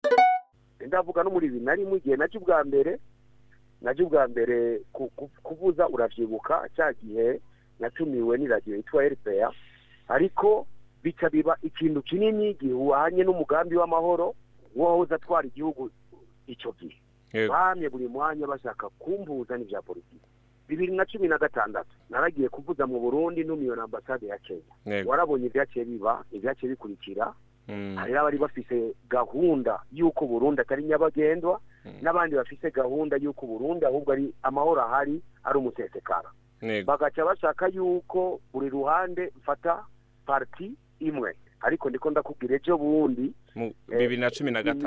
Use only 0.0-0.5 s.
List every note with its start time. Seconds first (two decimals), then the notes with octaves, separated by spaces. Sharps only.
0.04 D5
0.11 B4
0.18 F#5